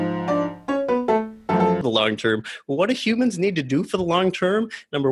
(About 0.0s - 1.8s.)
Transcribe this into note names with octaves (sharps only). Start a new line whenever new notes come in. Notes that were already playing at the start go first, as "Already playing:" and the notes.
Already playing: G#2 F3
D4 D5
C#4 C#5
B3 B4
A3 A4
F#2 F3 A3 A4
A4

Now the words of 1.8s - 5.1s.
the long term. What do humans need to do for the long term? Number